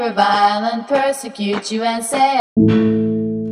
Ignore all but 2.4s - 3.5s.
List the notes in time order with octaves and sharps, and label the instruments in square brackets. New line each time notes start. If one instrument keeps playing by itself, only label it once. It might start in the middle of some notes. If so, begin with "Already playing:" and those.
[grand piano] A2 E3 A3